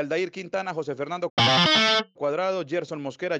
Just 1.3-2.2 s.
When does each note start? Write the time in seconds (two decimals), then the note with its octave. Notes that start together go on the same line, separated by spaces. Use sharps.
1.39 A#2
1.48 C3
1.57 F3
1.66 D#4
1.75 A3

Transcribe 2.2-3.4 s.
Cuadrado, Gerson Mosquera,